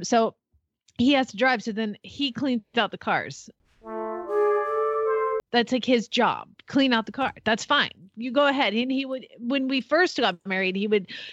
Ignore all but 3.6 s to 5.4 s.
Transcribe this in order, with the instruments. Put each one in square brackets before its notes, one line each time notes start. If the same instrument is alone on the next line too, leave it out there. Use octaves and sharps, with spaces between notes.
[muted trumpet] A3 [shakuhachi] F4
[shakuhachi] G#4 [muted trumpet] D5
[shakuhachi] A4
[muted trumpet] C5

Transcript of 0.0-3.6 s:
So he has to drive. So then he cleans out the cars.